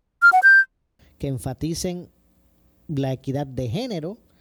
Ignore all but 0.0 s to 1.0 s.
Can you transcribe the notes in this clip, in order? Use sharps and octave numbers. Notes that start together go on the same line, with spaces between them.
F6
F#5
G6